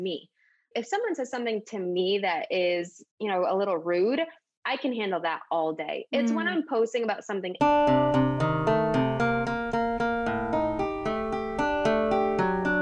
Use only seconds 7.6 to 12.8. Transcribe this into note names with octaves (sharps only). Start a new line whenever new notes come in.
D4
C3
C3
D#3
A3
C3
A#3
A#3
A#3
A#3
A2
D#4
G4
A3
G4
D4
A3
G4
F#3
D4